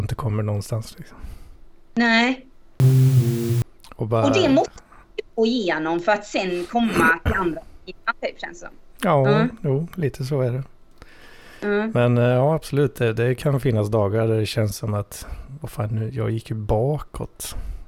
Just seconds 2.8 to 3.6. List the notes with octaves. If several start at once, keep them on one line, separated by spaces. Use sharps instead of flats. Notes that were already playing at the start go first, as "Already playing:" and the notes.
Already playing: C3
A#2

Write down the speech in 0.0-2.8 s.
inte kommer någonstans. Liksom. Nej,